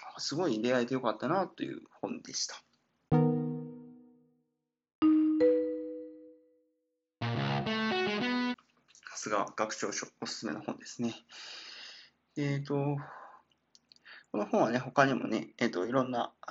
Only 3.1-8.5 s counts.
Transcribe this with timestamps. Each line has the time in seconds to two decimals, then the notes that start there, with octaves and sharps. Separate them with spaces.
3.12 D#3 B3 A#4
5.02 D#4
5.40 B4
7.22 A#2
7.36 C#2
7.66 A3
7.91 F#4
8.07 G#3
8.21 B3